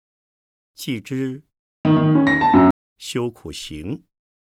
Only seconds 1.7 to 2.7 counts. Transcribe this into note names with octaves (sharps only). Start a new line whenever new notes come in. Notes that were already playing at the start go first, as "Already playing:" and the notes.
D#3
D#3
C#4
A#6
A5
F#2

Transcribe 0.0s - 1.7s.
继之，